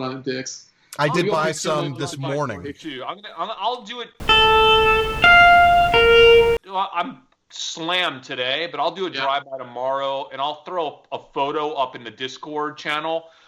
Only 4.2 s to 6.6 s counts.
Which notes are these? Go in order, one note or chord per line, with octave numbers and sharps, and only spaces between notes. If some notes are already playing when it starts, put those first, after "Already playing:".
A4
F5
A#4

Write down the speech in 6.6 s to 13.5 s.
I'm slammed today, but I'll do a yeah. drive by tomorrow, and I'll throw a photo up in the Discord channel.